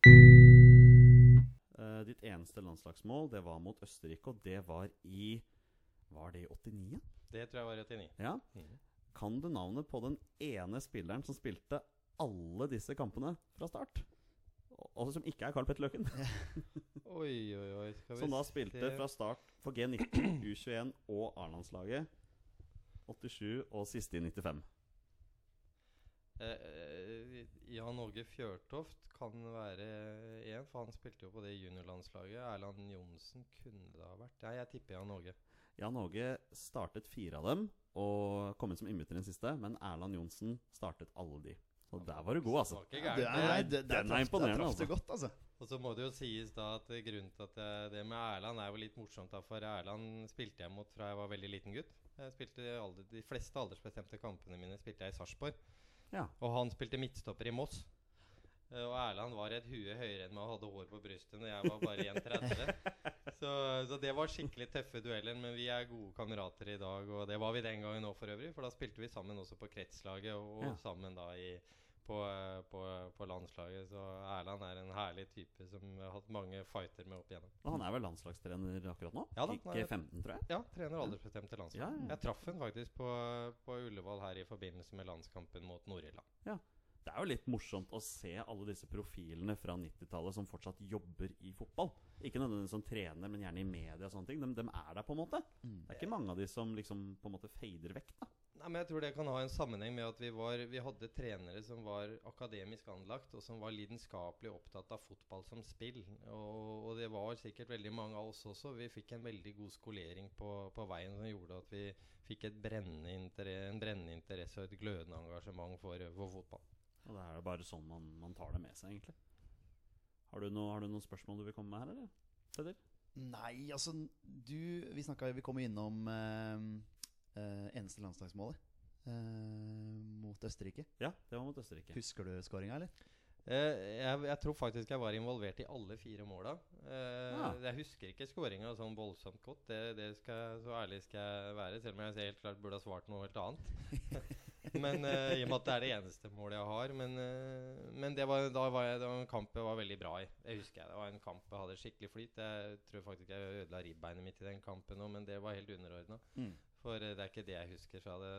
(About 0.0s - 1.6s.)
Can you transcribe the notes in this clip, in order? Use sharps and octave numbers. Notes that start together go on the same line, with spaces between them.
G#1 B2 B6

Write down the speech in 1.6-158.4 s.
uh, ditt eneste landslagsmål. Det var mot Østerrike, og det var i Var det i 89? Det tror jeg var i 89. Ja. Mm. Kan du navnet på den ene spilleren som spilte alle disse kampene fra start? Og som ikke er Carl Petter Løken. Oi, oi, oi. Som da spilte se. fra start for G19, U21 og A-landslaget. 87 og siste i 95. Eh, eh, Jan Åge Fjørtoft kan være én, for han spilte jo på det juniorlandslaget. Erland Johnsen kunne det ha vært. Ja, jeg tipper Jan Åge. Jan Åge startet fire av dem og kom inn som innbytter i den siste, men Erland Johnsen startet alle de. Så der var du god, altså. Det er, det. det, det, den er imponerende, det traff altså. godt, altså. Og så må det jo sies da at grunnen til at jeg, det med Erland er jo litt morsomt. da For Erland spilte jeg mot fra jeg var veldig liten gutt. Jeg spilte alder, De fleste aldersbestemte kampene mine spilte jeg i Sarpsborg. Ja. Og han spilte midtstopper i Moss. Eh, Og Erland var et hue høyere enn meg og hadde hår på brystet når jeg var bare 1,30. så, så det var skikkelig tøffe dueller, men vi er gode kamerater i dag. Og det var vi den gangen òg, for øvrig. For da spilte vi sammen også på kretslaget, og, og Ja. sammen da i, på, eh, på, på landslaget. Så Erland er en herlig type som har hatt mange fighter med opp igjennom. Og han er vel landslagstrener akkurat nå? Ja da, Ikke er- 15, tror jeg. Ja, trener aldersbestemte landslag. Ja, ja. Jeg traff han faktisk på, på Ullevål her i forbindelse med landskampen mot Nord-Irland. Det er jo litt morsomt å se alle disse profilene fra 90-tallet som fortsatt jobber i fotball. Ikke nødvendigvis som trener, men gjerne i media og sånne ting. De, er der, på en måte. Det er ikke mange av de som liksom på en måte fader vekk, da. Nei, men Jeg tror det kan ha en sammenheng med at vi, var, vi hadde trenere som var akademisk anlagt, og som var lidenskapelig opptatt av fotball som spill. Og, og det var sikkert veldig mange av oss også. Vi fikk en veldig god skolering på, på veien som gjorde at vi fikk et brennende en brennende interesse og et glødende engasjement for, for fotball. Og det er jo bare sånn man, man tar det med seg, egentlig. Har du, noe, har du noen spørsmål du vil komme med her, eller? Peder? Nei, altså du Vi snakka Vi kom innom eh, eh, eneste landslagsmålet eh, mot Østerrike. Ja, det var mot Østerrike. Husker du skåringa, eller? Eh, jeg, jeg tror faktisk jeg var involvert i alle fire måla. Eh, Ah. Jeg husker ikke skåringa sånn voldsomt godt. Det, det skal, så ærlig skal jeg være, selv om jeg helt klart burde ha svart noe helt annet. men uh, I og med at det er det eneste målet jeg har. Men, uh, men det var, var jeg, det var en kamp jeg var veldig bra i. Det husker jeg. Det var en kamp jeg hadde skikkelig flyt. Jeg tror faktisk jeg ødela ribbeinet mitt i den kampen òg, men det var helt underordna. Mm. For eh, det er ikke det jeg husker fra det.